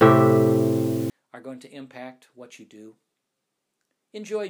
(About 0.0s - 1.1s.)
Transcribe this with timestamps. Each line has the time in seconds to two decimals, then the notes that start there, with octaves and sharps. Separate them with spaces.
0.01 A2 C3 G4 E5